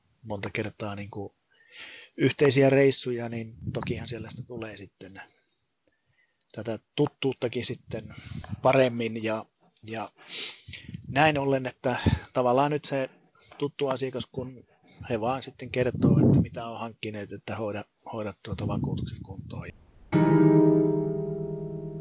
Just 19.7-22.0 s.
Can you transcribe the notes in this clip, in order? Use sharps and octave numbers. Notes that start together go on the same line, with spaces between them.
D#3 E3 G3 G#3 D#4 E4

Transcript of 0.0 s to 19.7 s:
monta kertaa niin kuin yhteisiä reissuja, niin tokihan siellä tulee sitten tätä tuttuuttakin sitten paremmin ja, ja näin ollen, että tavallaan nyt se tuttu asiakas, kun he vaan sitten kertoo, että mitä on hankkineet, että hoida, hoida tuota vakuutukset kuntoon.